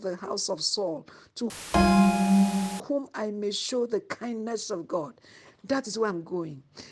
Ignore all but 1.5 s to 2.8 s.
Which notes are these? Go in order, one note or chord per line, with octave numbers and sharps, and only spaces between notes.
F#3 G3 F4 G#5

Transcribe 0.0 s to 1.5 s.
the house of Saul to